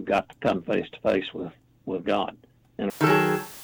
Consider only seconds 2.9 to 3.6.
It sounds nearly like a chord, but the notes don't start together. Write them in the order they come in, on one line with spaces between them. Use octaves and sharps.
D#3 A4 F#3 G#4